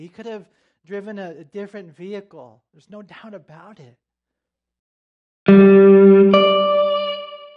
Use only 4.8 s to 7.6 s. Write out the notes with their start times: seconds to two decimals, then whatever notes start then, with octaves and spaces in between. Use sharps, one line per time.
5.48 G3
6.34 D5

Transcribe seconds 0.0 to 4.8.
He could have driven a, a different vehicle. There's no doubt about it.